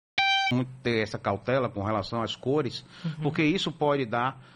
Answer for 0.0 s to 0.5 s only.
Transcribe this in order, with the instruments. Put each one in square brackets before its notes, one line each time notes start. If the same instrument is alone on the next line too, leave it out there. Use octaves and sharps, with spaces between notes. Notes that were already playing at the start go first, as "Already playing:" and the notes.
[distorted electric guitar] G5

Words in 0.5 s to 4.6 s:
muito ter essa cautela com relação às cores, uhum. porque isso pode dar